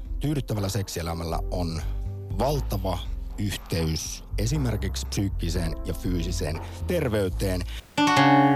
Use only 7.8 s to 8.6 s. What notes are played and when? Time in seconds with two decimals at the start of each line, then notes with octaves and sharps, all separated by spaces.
7.97 D4
8.07 F#4
8.16 C#3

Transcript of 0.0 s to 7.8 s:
tyydyttävällä seksielämällä on valtava yhteys esimerkiksi psyykkiseen ja fyysiseen terveyteen